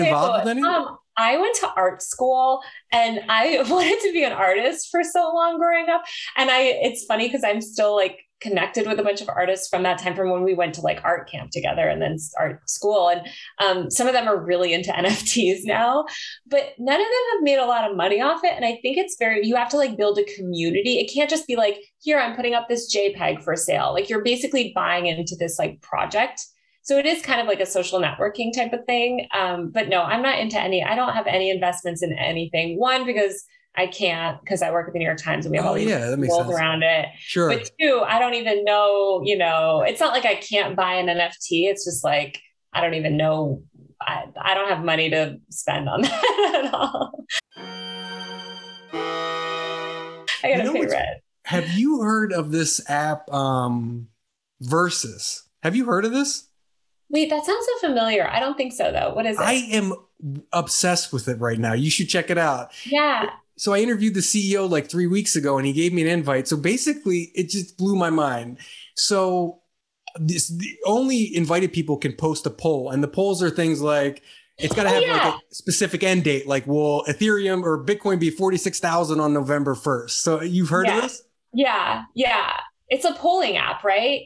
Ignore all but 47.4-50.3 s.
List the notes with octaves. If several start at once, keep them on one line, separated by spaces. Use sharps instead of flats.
F#3 A#4 G6
E3 E4 G4 A4 D#5 E5 G5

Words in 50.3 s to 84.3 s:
I gotta you know pay rent. Have you heard of this app um Versus? Have you heard of this? Wait, that sounds so familiar. I don't think so though. What is it? I am obsessed with it right now. You should check it out. Yeah. So I interviewed the CEO like three weeks ago and he gave me an invite. So basically, it just blew my mind. So this the only invited people can post a poll, and the polls are things like it's got to oh, have yeah. like a specific end date, like will Ethereum or Bitcoin be forty six thousand on November first? So you've heard yeah. of this? Yeah, yeah. It's a polling app, right?